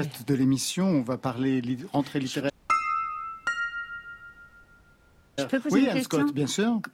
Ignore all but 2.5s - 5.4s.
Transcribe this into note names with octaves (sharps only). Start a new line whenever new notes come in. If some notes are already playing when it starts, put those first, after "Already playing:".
D#6 E6 C7
F6 A#6